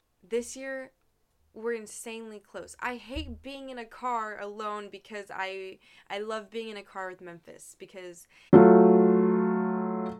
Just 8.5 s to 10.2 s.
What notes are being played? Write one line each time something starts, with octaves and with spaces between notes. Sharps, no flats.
F#3 A3 F4